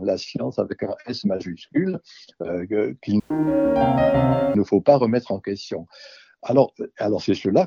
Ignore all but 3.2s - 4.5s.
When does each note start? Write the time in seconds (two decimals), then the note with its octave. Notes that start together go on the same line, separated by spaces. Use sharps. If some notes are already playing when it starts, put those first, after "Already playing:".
3.30 D#3
3.47 C#4
3.64 A#3
3.76 G5
3.81 C3 F5
3.97 C#4 D#5
4.14 C3 F5
4.31 C#4 F5